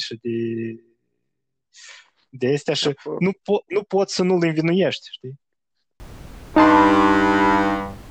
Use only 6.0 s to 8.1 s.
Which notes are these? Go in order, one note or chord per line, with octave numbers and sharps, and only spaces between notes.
G2 D#4 A5 C6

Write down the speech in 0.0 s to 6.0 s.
și de de astea și nu, po- nu poți să nu-l învinuiești, știi?